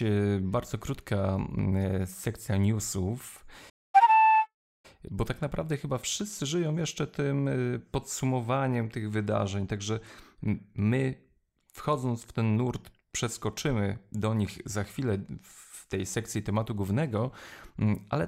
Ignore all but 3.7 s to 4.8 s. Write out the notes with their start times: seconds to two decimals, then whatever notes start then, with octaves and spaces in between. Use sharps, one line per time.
3.95 G5
4.01 A#5
4.08 A5